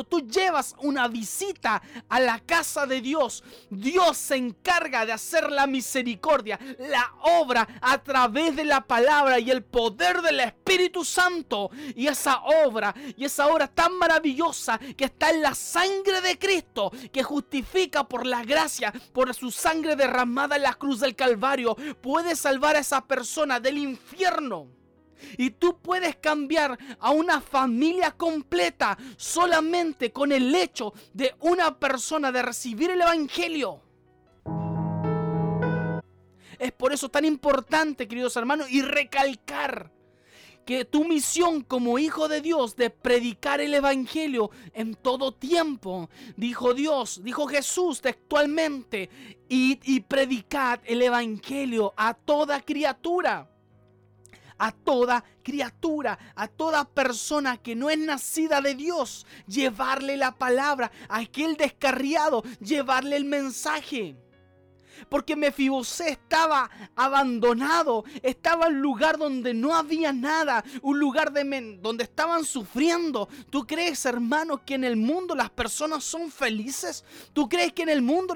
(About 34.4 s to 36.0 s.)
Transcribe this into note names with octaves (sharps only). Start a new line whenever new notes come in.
G#2 E3
G#2 E3
G#2 E3 A4
G#2 E3
G#2 E3 B4